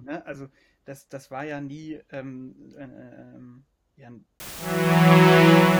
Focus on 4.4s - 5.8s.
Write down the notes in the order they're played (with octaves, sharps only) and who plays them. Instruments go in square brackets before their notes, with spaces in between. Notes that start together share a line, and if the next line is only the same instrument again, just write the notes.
[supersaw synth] E3 F#3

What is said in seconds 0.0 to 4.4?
Ne? Also das, das war ja nie ähm, äh, ähm, ja, ein